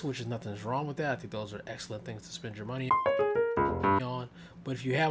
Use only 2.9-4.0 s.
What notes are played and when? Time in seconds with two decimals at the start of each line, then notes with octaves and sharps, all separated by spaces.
2.91 C6
3.06 C#5
3.19 G#4
3.35 A#4
3.57 C#2
3.68 F1
3.83 G2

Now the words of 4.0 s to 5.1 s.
on. But if you have